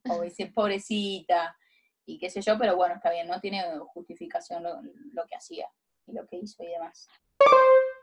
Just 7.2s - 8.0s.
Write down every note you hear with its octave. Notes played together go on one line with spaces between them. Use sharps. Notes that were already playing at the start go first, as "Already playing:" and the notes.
C#5
D6
C5